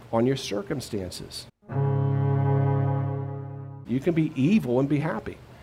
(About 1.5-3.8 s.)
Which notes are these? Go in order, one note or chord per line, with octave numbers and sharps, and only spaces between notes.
G#2 C#3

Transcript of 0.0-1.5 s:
on your circumstances.